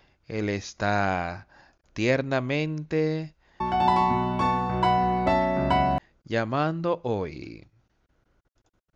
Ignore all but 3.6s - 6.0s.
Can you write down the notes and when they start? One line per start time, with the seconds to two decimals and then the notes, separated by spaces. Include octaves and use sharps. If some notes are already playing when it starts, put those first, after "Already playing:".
Already playing: B1 A5 C#6
3.72 F#5
3.80 B1 A5
3.88 B5
3.96 A5 C#6
4.10 B2
4.39 B3 A5 C#6
4.69 B1
4.83 F#5 B5
4.97 B1
5.26 C#4 E5 A5
5.56 C#2
5.70 F#5 B5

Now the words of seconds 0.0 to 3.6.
Él está tiernamente